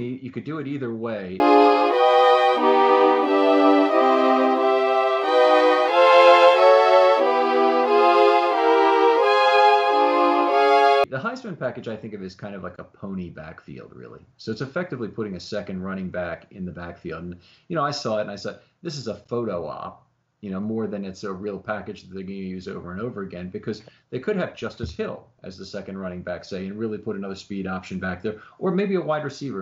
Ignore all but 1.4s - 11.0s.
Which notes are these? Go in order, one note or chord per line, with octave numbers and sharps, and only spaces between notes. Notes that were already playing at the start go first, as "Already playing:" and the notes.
Already playing: D4 F4 G#4 C5
F#4 B4 D#5 G5
B3 D#4 G4 B4
D4 G4 B4 E5
C4 E4 G4 C5 D#5
G4 C5 E5
D#4 F#4 B4 D#5 G5
F4 A4 C5 F5 G#5
F#4 A4 C#5 E5
B3 E4 G4 B4
F4 G#4 C5 F5
E4 G4 A#4
G#4 C5 F5 G#5
D4 F4 G#4 C5
G#4 C#5 F5 G#5